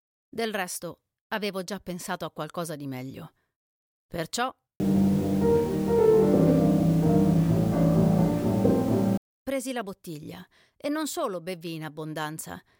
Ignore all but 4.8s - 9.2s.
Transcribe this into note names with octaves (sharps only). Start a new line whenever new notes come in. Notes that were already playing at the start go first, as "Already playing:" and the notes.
Already playing: G1 G2 D#3 G3
G1
G2 D#3 G3
D#2 A#4
D#3 G3
D#2 A#4
A4
D#3 G3 F4
D4
A1 C4
D4
C4
G2 D#3
A1
G2 D#3
A1
A2 G3
A1 D4
A2 G3
A#1 D4
A2 G3
A#1 C4
A2 G3